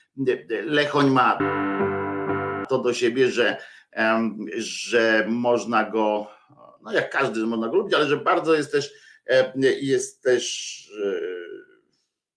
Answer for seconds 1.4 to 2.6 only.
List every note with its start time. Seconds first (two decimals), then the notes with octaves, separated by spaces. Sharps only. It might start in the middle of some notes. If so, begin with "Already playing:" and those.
Already playing: G2 D3 G3
1.79 G2 D3 G3
2.27 G2 D3 G3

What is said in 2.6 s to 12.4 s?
to do siebie, że, że można go no jak każdy można go lubić, ale że bardzo jest też, e, jest też e,